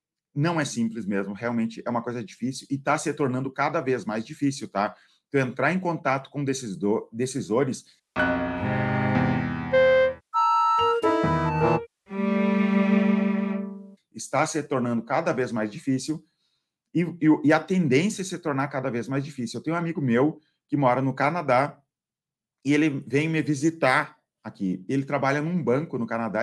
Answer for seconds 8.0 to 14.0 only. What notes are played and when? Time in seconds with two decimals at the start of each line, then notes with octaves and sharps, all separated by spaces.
8.16 B1 F2 F#6
8.59 G#2 C3
9.15 E2
9.73 C5
10.35 A5 A#5 E6
10.79 A#4 F7
11.03 D#4 E4 A4 D#5 B5
11.23 E2 D#3
11.44 A5
11.61 A#2 E3 A#4
12.10 G3 A3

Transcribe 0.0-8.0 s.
Não é simples mesmo, realmente é uma coisa difícil e está se tornando cada vez mais difícil, tá? Tu entrar em contato com decisor, decisores